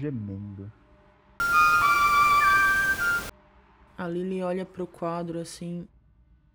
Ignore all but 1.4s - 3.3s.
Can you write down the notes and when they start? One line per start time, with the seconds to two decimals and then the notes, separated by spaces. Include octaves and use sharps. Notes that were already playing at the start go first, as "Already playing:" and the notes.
Already playing: F6
1.53 D#6
1.82 D6
2.41 A6
2.44 G6
3.00 F6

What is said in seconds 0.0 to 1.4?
gemendo.